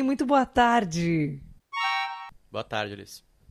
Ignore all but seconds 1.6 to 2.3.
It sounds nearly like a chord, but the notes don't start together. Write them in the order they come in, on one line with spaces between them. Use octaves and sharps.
C#6 A#5 E6 G5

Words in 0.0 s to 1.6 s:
Muito boa tarde.